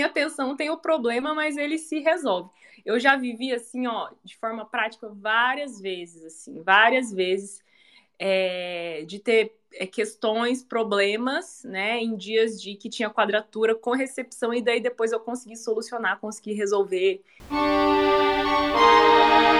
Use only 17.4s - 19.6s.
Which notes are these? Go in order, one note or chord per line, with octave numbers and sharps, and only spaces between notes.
D4 G4 C#6
C#6
A#3 D#4 G#4 C6